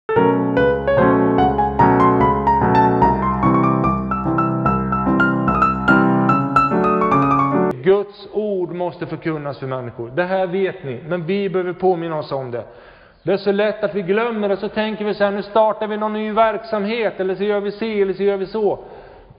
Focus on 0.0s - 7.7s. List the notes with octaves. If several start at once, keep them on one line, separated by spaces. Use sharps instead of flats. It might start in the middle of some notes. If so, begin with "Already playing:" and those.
A4
B2 F#3 A3 C#4 A#4
C#2 B4
C#5
B2 F#3 A3 C#4 C5
C#2 F#5
G#5
B2 F#3 A3 C#4 A#5
C6
C#2 B5
A#5
B2 F#3 A3 C#4
A5
C2 A#5
C6
C3 E3 G3 C4 C#6
C#6
D6
C2 D6
E6
C3 E3 G3 C4
E6
C2 E6
E6
C3 E3 G3 C4
F6
C2 E6
D#6
E6
C3 E3 G3 C4 F6
C#3 E6
E6
F#3 A3 D4
D#6
C#6
C#3 D6
D#6
D6
C#6
F#3 A3 D4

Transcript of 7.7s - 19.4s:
Guds ord måste förkunnas för människor. Det här vet ni, men vi behöver påminna oss om det. Det är så lätt att vi glömmer det, så tänker vi så här, nu startar vi någon ny verksamhet, eller så gör vi si, eller så gör vi så.